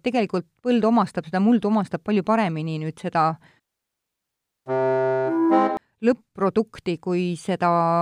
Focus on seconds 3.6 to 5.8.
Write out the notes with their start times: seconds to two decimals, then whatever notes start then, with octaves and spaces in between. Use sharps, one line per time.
4.68 C3
5.26 E4
5.51 G#3 C4